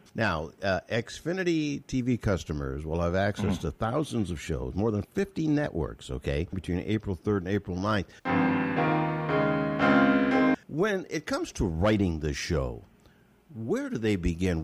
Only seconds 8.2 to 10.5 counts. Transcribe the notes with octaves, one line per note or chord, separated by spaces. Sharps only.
G#1 G2 F3 C4
D#2 D#3 A#3 F4
D#2 C#3 G#3
C#2 C#3 G#3 C4 F4
D#3 G#3 C4